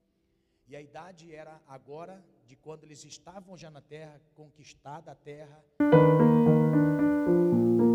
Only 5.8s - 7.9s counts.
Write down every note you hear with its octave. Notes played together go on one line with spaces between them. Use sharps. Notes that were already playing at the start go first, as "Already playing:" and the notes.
Already playing: D4
D#3 B4
A#3
D#3
D4
D4
F3
A#2
A#3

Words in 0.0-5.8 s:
E a idade era agora de quando eles estavam já na terra, conquistada a terra